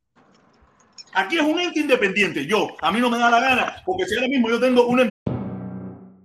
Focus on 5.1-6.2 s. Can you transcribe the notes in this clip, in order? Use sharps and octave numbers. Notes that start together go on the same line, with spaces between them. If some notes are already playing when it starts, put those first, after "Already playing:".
F#2 B2 G3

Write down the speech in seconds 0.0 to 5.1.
Aquí es un ente independiente. Yo, a mí no me da la gana, porque si ahora mismo yo tengo un.